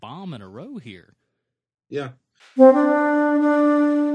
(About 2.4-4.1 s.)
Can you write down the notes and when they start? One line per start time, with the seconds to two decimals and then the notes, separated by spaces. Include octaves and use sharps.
2.58 C4
2.73 D4
3.41 D4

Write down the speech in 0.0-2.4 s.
bomb in a row here. Yeah.